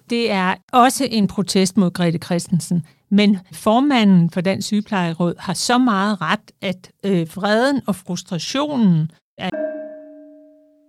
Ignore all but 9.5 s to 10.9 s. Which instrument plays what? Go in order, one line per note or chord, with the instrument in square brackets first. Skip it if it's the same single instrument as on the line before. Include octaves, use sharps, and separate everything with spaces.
[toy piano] D4 D#5